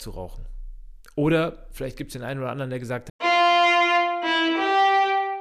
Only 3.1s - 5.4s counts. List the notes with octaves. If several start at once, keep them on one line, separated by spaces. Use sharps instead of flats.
F4
E4
G4